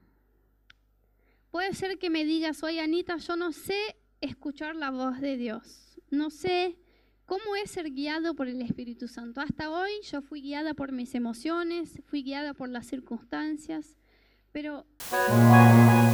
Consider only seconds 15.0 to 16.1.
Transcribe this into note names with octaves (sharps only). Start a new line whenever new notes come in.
B3 F#4 C#5
A#2 G#3
B3 F#4 C#5 G#5
G#3
B3 F#4 C#5 G#5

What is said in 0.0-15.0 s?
Puede ser que me digas, oye Anita, yo no sé escuchar la voz de Dios no sé cómo es ser guiado por el Espíritu Santo. Hasta hoy yo fui guiada por mis emociones, fui guiada por las circunstancias, pero